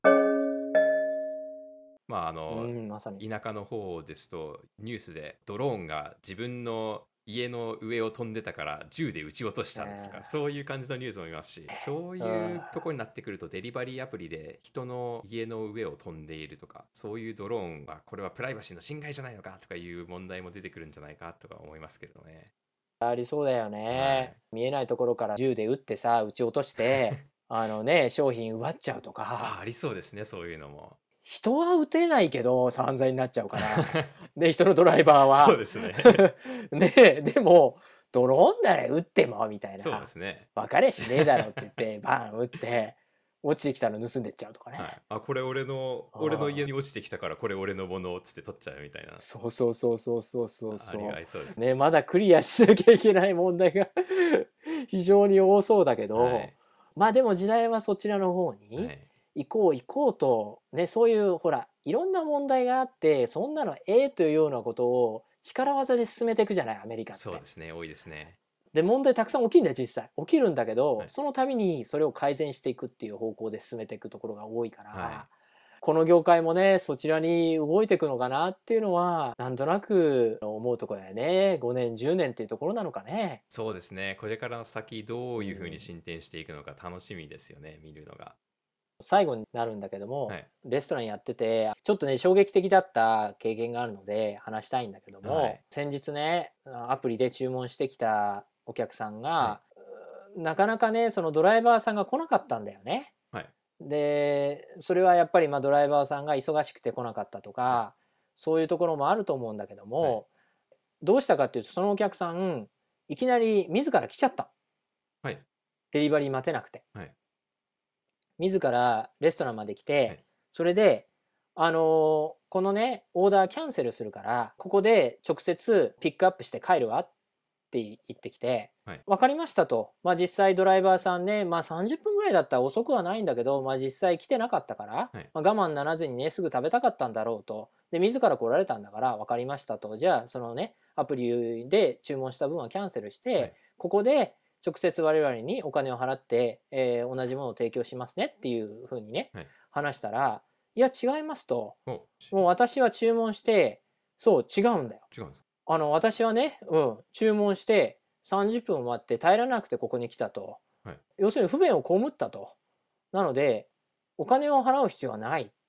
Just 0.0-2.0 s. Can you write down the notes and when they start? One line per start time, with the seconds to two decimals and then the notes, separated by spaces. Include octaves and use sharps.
0.04 C#4 G#4 C#5 D#5
0.75 D#5